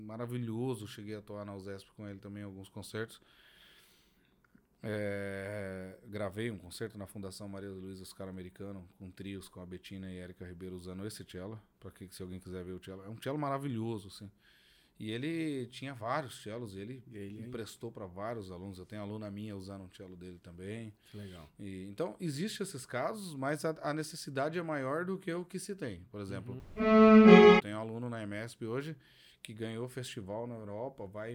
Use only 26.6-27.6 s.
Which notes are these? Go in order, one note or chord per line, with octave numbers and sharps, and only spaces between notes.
A3
F#3 G#4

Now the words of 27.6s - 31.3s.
tem um aluno na EMESP hoje que ganhou festival na Europa, vai